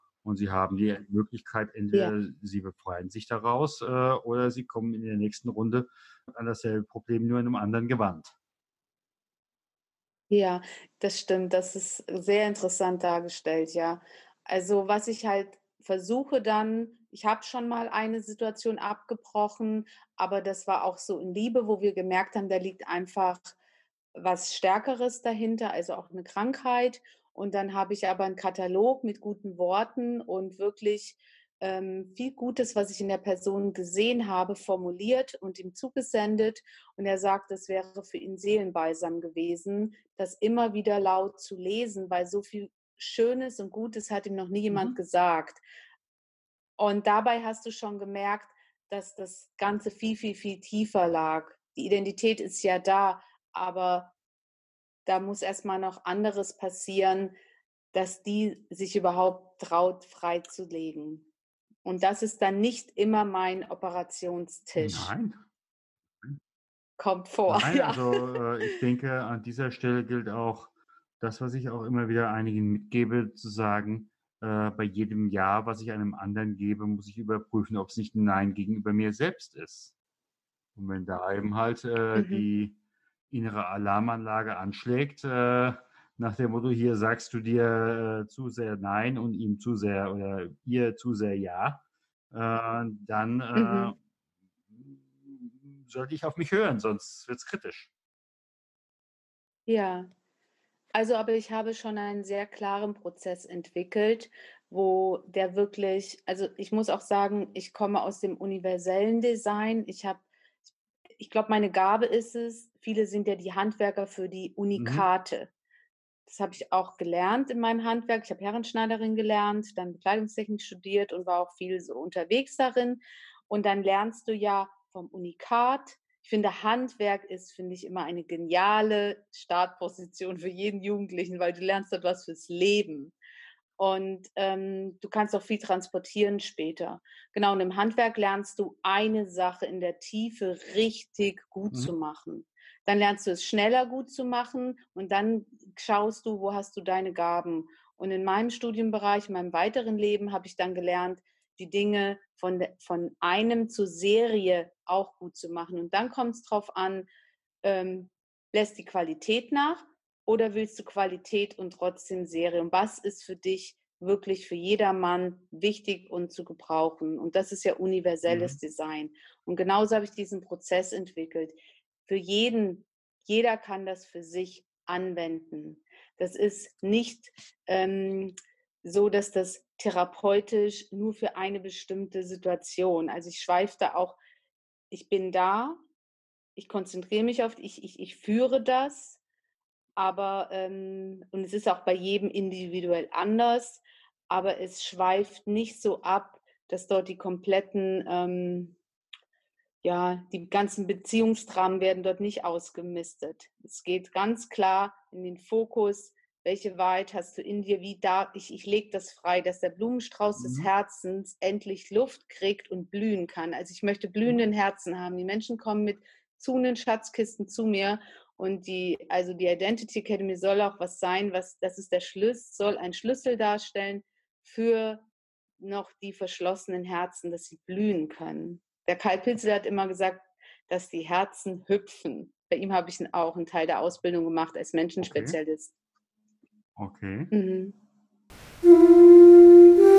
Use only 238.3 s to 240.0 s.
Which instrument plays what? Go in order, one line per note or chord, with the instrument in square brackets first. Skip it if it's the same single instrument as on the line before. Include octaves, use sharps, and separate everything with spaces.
[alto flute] F4
E4
F4
G4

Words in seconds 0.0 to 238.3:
Und sie haben die Möglichkeit, entweder ja. sie befreien sich daraus oder sie kommen in der nächsten Runde an dasselbe Problem nur in einem anderen Gewand. Ja, das stimmt. Das ist sehr interessant dargestellt, ja. Also was ich halt versuche dann, ich habe schon mal eine Situation abgebrochen, aber das war auch so in Liebe, wo wir gemerkt haben, da liegt einfach was Stärkeres dahinter, also auch eine Krankheit. Und dann habe ich aber einen Katalog mit guten Worten und wirklich ähm, viel Gutes, was ich in der Person gesehen habe, formuliert und ihm zugesendet. Und er sagt, es wäre für ihn Seelenbalsam gewesen, das immer wieder laut zu lesen, weil so viel Schönes und Gutes hat ihm noch nie jemand mhm. gesagt. Und dabei hast du schon gemerkt, dass das Ganze viel, viel, viel tiefer lag. Die Identität ist ja da, aber da muss erstmal noch anderes passieren, dass die sich überhaupt traut, freizulegen. Und das ist dann nicht immer mein Operationstisch. Nein. Kommt vor. Nein, also äh, ich denke, an dieser Stelle gilt auch das, was ich auch immer wieder einigen mitgebe, zu sagen, äh, bei jedem Ja, was ich einem anderen gebe, muss ich überprüfen, ob es nicht ein Nein gegenüber mir selbst ist. Und wenn da eben halt äh, mhm. die innere Alarmanlage anschlägt, äh, nach dem Motto, hier sagst du dir äh, zu sehr Nein und ihm zu sehr oder ihr zu sehr Ja, äh, dann äh, mhm. sollte ich auf mich hören, sonst wird's kritisch. Ja, also aber ich habe schon einen sehr klaren Prozess entwickelt, wo der wirklich, also ich muss auch sagen, ich komme aus dem universellen Design. Ich habe, ich glaube, meine Gabe ist es, viele sind ja die Handwerker für die Unikate. Mhm. Das habe ich auch gelernt in meinem Handwerk. Ich habe Herrenschneiderin gelernt, dann Bekleidungstechnik studiert und war auch viel so unterwegs darin. Und dann lernst du ja vom Unikat. Ich finde, Handwerk ist, finde ich, immer eine geniale Startposition für jeden Jugendlichen, weil du lernst dort was fürs Leben. Und ähm, du kannst auch viel transportieren später. Genau, und im Handwerk lernst du eine Sache in der Tiefe richtig gut mhm. zu machen. Dann lernst du es schneller gut zu machen und dann schaust du, wo hast du deine Gaben. Und in meinem Studienbereich, in meinem weiteren Leben habe ich dann gelernt, die Dinge von, von einem zur Serie auch gut zu machen. Und dann kommt es drauf an, ähm, lässt die Qualität nach oder willst du Qualität und trotzdem Serie? Und was ist für dich wirklich für jedermann wichtig und zu gebrauchen? Und das ist ja universelles mhm. Design. Und genauso habe ich diesen Prozess entwickelt für jeden, jeder kann das für sich anwenden. Das ist nicht ähm, so, dass das therapeutisch nur für eine bestimmte Situation. Also ich schweife da auch, ich bin da, ich konzentriere mich auf, ich, ich, ich führe das, aber, ähm, und es ist auch bei jedem individuell anders, aber es schweift nicht so ab, dass dort die kompletten ähm, ja, die ganzen Beziehungsdramen werden dort nicht ausgemistet. Es geht ganz klar in den Fokus, welche Wahrheit hast du in dir, wie da, ich, ich lege das frei, dass der Blumenstrauß mhm. des Herzens endlich Luft kriegt und blühen kann. Also ich möchte blühenden Herzen haben. Die Menschen kommen mit zunehmenden Schatzkisten zu mir und die, also die Identity Academy soll auch was sein, was, das ist der Schlüssel, soll ein Schlüssel darstellen für noch die verschlossenen Herzen, dass sie blühen können. Der Karl Pilzel hat immer gesagt, dass die Herzen hüpfen. Bei ihm habe ich auch einen Teil der Ausbildung gemacht als Menschenspezialist. Okay. Mhm.